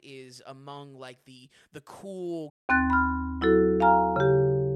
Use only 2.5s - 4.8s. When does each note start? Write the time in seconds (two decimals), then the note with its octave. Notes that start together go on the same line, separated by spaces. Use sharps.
2.69 D#2 C4 F#6 A6
2.90 B5 F6
3.41 F#3 E4 F#4 A4
3.80 F5 G#5 A#5 F6
4.16 C#3 G4